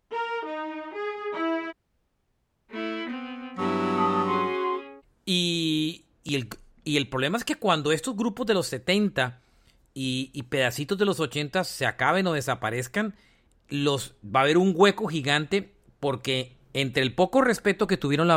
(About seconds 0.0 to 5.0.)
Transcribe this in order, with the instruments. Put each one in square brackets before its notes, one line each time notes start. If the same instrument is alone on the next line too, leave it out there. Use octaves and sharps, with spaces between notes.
[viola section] A#4
D#4
G#4
E4
[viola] A3 E4
B3 C4
[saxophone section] G2 F#3 [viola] B3 E4
[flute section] A5 D#6
[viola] C#4 G#4 [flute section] F#4 C6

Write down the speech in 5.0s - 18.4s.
y, y, el, y el problema es que cuando estos grupos de los 70 y, pedacitos de los 80 se acaben o desaparezcan, los, va a haber un hueco gigante porque entre el poco respeto que tuvieron la